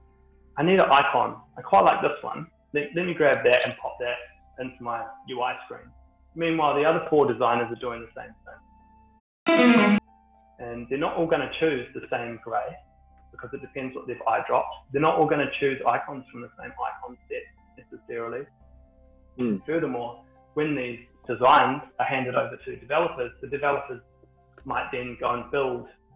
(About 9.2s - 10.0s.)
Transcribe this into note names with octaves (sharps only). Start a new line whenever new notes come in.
E4
B3
A#3
G#3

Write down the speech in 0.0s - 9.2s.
I need an icon. I quite like this one. Let, let me grab that and pop that into my UI screen. Meanwhile, the other four designers are doing the same thing.